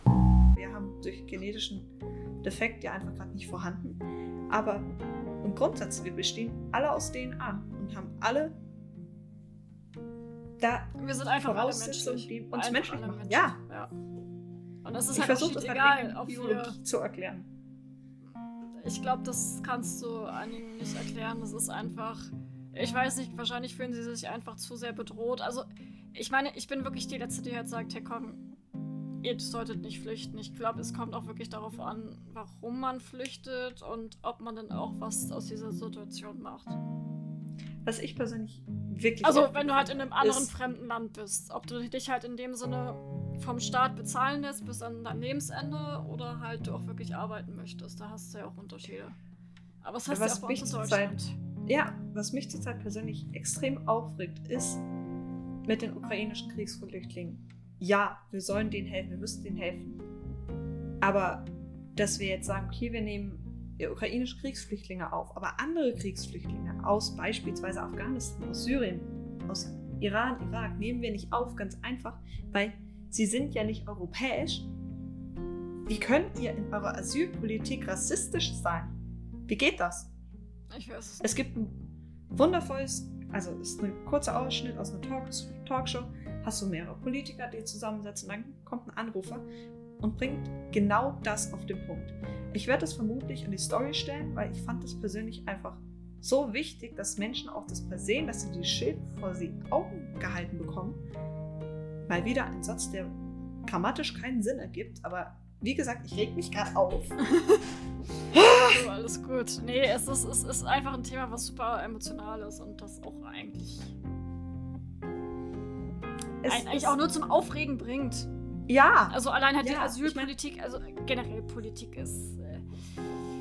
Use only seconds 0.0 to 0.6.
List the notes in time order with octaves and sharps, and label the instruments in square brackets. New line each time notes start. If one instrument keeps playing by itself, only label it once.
[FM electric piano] B1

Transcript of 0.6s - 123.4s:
wir haben durch genetischen Defekt ja einfach gerade nicht vorhanden. Aber im Grundsatz, wir bestehen alle aus DNA und haben alle da Wir sind einfach alle menschlich. die uns menschlich machen. Menschen. Ja. ja. Und das ist ich halt versuche das halt egal. Biologie zu erklären. Ich glaube, das kannst du einigen nicht erklären. Das ist einfach... ich weiß nicht, wahrscheinlich fühlen sie sich einfach zu sehr bedroht. Also, ich meine, ich bin wirklich die Letzte, die halt sagt, hey komm, ihr solltet nicht flüchten. Ich glaube, es kommt auch wirklich darauf an, warum man flüchtet und ob man dann auch was aus dieser Situation macht. Was ich persönlich wirklich. Also, wenn du halt in einem anderen fremden Land bist, ob du dich halt in dem Sinne vom Staat bezahlen lässt bis an dein Lebensende oder halt du auch wirklich arbeiten möchtest. Da hast du ja auch Unterschiede. Aber es heißt was ja auch mich in zurzeit, Deutschland. ja, was mich zurzeit persönlich extrem aufregt, ist mit den ukrainischen Kriegsflüchtlingen. Ja, wir sollen denen helfen, wir müssen denen helfen. Aber dass wir jetzt sagen, okay, wir nehmen ukrainische Kriegsflüchtlinge auf, aber andere Kriegsflüchtlinge aus beispielsweise Afghanistan, aus Syrien, aus Iran, Irak nehmen wir nicht auf, ganz einfach, weil sie sind ja nicht europäisch. Wie könnt ihr in eurer Asylpolitik rassistisch sein? Wie geht das? Ich weiß es Es gibt ein wundervolles, also es ist ein kurzer Ausschnitt aus einer Talk Talkshow, hast du mehrere Politiker, die zusammensetzen, dann kommt ein Anrufer und bringt genau das auf den Punkt. Ich werde das vermutlich in die Story stellen, weil ich fand das persönlich einfach so wichtig, dass Menschen auch das mal sehen, dass sie die Schild vor sie Augen gehalten bekommen. Mal wieder ein Satz, der grammatisch keinen Sinn ergibt, aber wie gesagt, ich reg mich gerade auf. Oh, alles gut. Nee, es ist, es ist einfach ein Thema, was super emotional ist und das auch eigentlich, Es eigentlich auch nur zum Aufregen bringt. Ja, Also allein halt die Ja, Asylpolitik, also generell Politik ist äh,